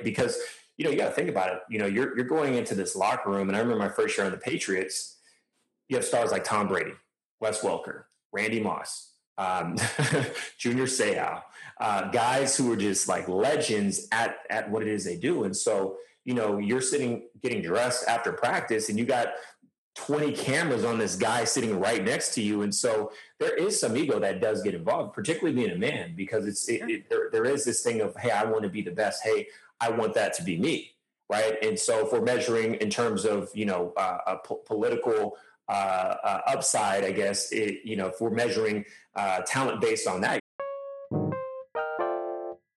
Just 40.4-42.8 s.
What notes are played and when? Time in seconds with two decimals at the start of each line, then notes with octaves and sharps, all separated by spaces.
40.60 C#5
41.11 G#2 B2 D3 D#3 F#3
41.32 C5
41.75 A#4 D#5 G5 F6
41.99 F4 A4 C5 D5 E5 G5